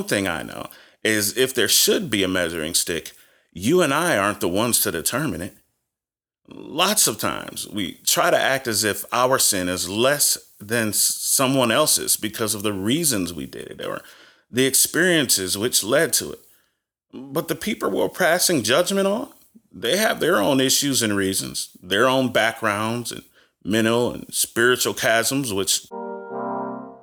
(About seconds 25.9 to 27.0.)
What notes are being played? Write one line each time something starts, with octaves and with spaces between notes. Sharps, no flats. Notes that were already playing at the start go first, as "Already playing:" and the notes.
Already playing: G3 A#3 A#4
C3 G3 A#3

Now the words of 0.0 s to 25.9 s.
thing I know is if there should be a measuring stick, you and I aren't the ones to determine it. Lots of times we try to act as if our sin is less than someone else's because of the reasons we did it or the experiences which led to it. But the people we're passing judgment on, they have their own issues and reasons, their own backgrounds and mental and spiritual chasms which